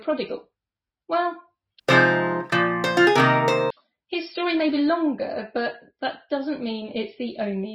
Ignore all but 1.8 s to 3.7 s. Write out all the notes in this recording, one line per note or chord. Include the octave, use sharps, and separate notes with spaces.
C3 F3 G#3 D#4 C5
A#2 F3
C5
F4
G#4
C3 D#3 A#3 A#4
C5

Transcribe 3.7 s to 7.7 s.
his story may be longer, but that doesn't mean it's the only